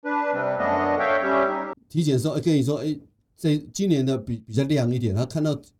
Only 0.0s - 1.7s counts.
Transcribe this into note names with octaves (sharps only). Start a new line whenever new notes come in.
D4 B4
C3 G3 C4
F#2 A3 B3 D4 D#5
C#5 E5 F5 G5
G3 C#4 G4 E5
D#4